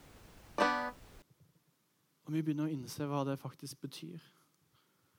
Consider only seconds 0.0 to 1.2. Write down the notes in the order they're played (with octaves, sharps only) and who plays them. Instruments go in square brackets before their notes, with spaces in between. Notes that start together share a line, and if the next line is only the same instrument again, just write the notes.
[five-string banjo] B3 D4 G4 D5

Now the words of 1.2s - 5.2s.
og vi begynner å innse hva det faktisk betyr,